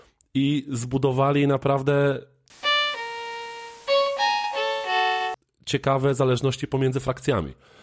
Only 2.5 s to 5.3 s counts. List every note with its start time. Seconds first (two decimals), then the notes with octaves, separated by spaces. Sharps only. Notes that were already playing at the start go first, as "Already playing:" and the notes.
2.63 D5
2.96 A#4
3.88 C#5 C#6
4.18 G#5 A#5
4.53 A4 C#5
4.86 F#4 A4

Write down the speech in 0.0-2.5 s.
i zbudowali naprawdę